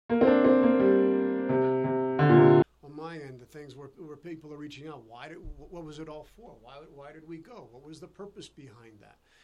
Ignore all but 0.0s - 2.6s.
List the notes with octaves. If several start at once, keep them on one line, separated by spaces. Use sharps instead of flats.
A#3
C4
D4
C4
A#3
G3
C3
C3
D3
A#2
C3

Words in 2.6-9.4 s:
On my end, the things where, where people are reaching out, why did, what was it all for? Why, why did we go? What was the purpose behind that?